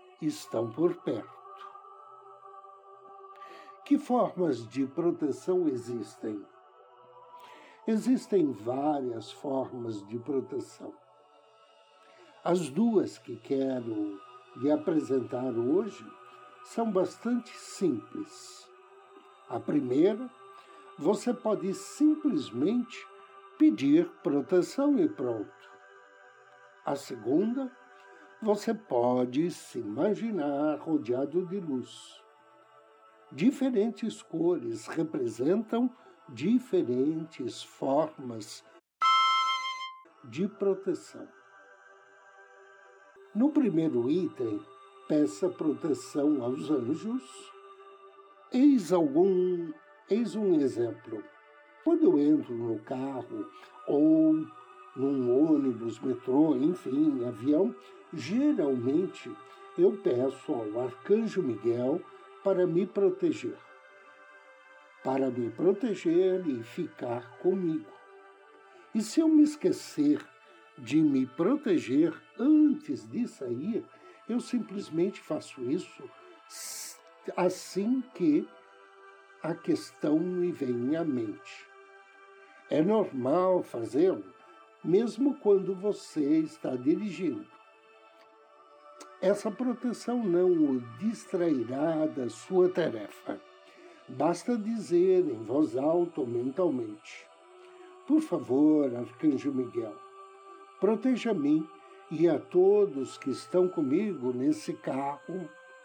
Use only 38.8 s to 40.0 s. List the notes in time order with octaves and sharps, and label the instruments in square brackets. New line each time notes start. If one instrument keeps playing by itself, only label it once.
[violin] C6 [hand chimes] E6